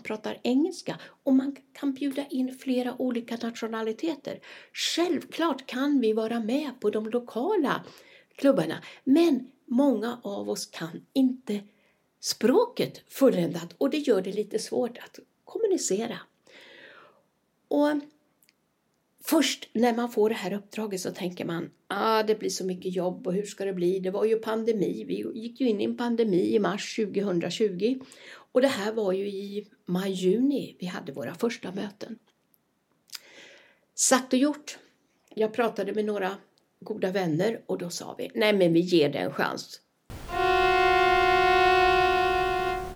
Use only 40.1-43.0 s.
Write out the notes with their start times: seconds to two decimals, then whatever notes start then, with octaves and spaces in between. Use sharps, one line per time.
40.33 F4 F#4